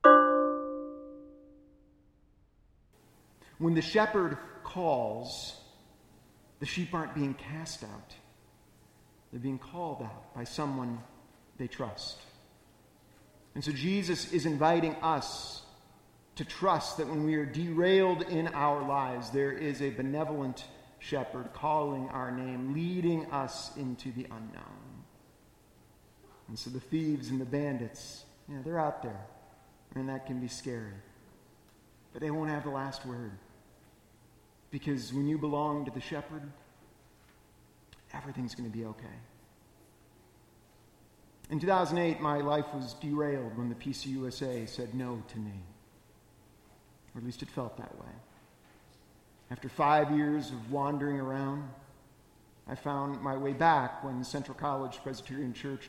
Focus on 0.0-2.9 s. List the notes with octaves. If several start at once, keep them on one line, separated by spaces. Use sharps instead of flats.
D4 F4 C5 D5 C6 D6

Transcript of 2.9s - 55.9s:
When the shepherd calls, The sheep aren't being cast out, they're being called out by someone they trust. And so Jesus is inviting us to trust that when we are derailed in our lives, there is a benevolent shepherd calling our name, leading us into the unknown. And so the thieves and the bandits, yeah, they're out there. And that can be scary. But they won't have the last word. Because when you belong to the shepherd, everything's going to be okay. In 2008, my life was derailed when the PCUSA said no to me. Or at least it felt that way. After five years of wandering around, I found my way back when Central College Presbyterian Church